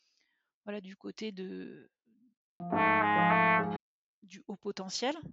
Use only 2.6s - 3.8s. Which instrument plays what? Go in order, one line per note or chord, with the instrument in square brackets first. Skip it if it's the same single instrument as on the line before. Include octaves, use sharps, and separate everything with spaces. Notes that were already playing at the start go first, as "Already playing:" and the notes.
Already playing: [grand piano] F3
[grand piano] G#2 [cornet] A3
[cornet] G#3
[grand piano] F3
[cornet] A3
[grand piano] G#3